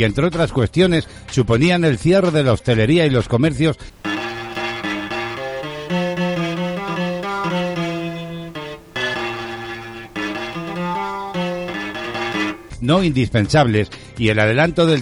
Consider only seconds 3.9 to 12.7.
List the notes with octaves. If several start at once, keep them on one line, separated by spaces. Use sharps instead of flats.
G2
A2
A2
G2
A2
C3
D3
F3
F3
E3
F3
G3
E3
F3
G3
E3
F3
E3
D3
A#2
A2
G2
A2
E3
G3
F3
G3
F3
A2
G2
A2
A#2
A2
G2